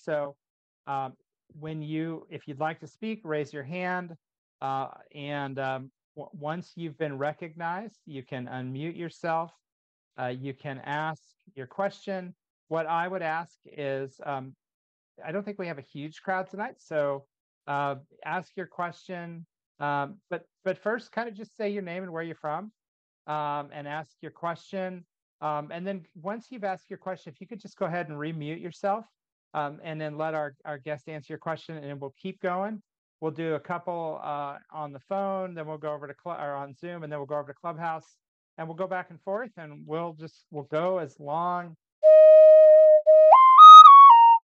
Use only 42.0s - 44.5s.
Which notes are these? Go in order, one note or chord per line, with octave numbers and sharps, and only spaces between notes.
D#5
D#5
C6
D#6
D#6
C#6
A#5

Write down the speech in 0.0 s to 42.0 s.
So um, when you, if you'd like to speak, raise your hand. Uh, and um, w- once you've been recognized, you can unmute yourself. Uh, you can ask your question. What I would ask is, um, I don't think we have a huge crowd tonight, so uh, ask your question. Um, but but first, kind of just say your name and where you're from, um, and ask your question. Um, and then once you've asked your question, if you could just go ahead and remute yourself, um, and then let our our guest answer your question, and we'll keep going. We'll do a couple uh, on the phone, then we'll go over to Cl- or on Zoom, and then we'll go over to Clubhouse, and we'll go back and forth, and we'll just we'll go as long